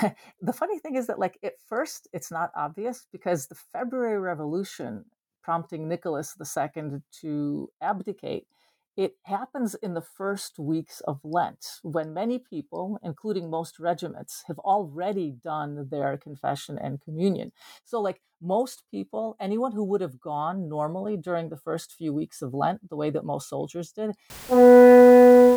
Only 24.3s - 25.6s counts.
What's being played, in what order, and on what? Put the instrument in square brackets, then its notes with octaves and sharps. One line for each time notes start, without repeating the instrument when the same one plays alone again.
[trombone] B3